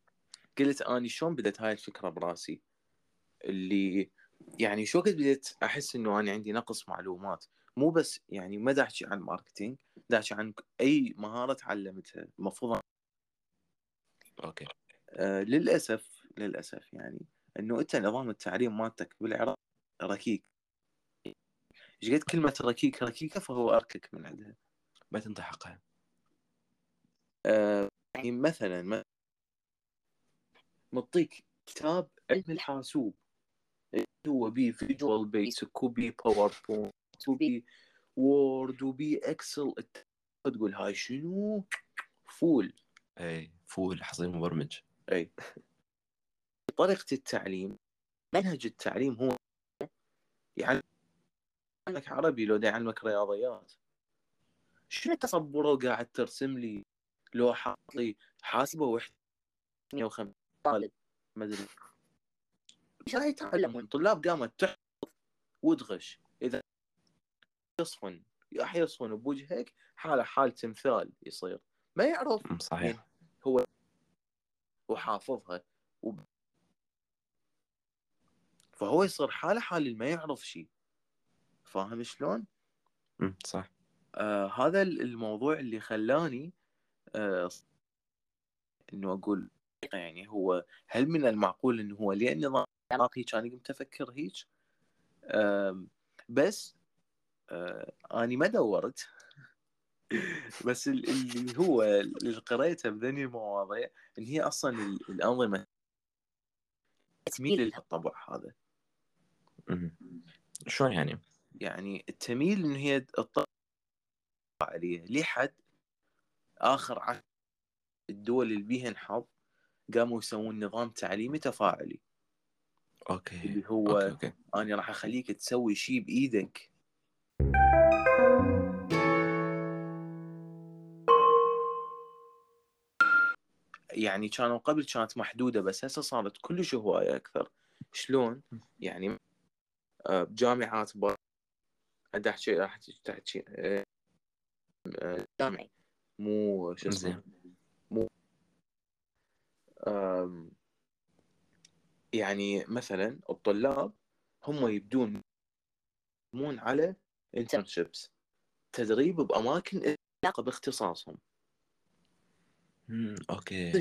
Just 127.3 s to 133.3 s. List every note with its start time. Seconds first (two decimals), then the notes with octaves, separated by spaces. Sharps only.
127.40 C#2
127.54 G5
127.73 E4
127.92 D#6
128.06 C5
128.18 B3
128.39 F#2
128.90 E3 A4 C#5
131.08 A#4 C6 C#6
133.00 F6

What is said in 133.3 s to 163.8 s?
يعني كانوا قبل كانت محدودة بس هسه صارت كلش هواية أكثر. شلون؟ يعني آه، بجامعات بر احكي راح تحكي جامعي مو شو اسمه مو يعني مثلا الطلاب هم يبدون يقدمون على internships تدريب بأماكن علاقة باختصاصهم. امم okay.